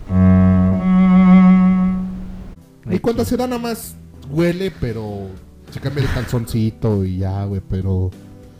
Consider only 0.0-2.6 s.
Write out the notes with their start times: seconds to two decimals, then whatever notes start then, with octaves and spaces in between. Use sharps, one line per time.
0.11 F#2
0.77 F#3